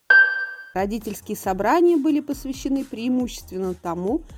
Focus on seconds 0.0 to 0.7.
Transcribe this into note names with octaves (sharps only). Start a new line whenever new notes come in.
G6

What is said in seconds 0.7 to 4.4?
родительские собрания были посвящены преимущественно тому,